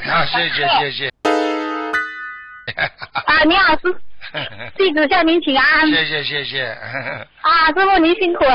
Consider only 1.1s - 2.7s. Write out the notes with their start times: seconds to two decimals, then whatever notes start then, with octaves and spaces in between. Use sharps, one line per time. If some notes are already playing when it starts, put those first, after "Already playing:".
1.25 D#4 G#4 A4 B4 F5
1.93 D#6 F#6 A6 B6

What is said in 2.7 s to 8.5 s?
啊， 你好，师，弟子向您请安。谢谢谢谢。啊，师傅您辛苦了。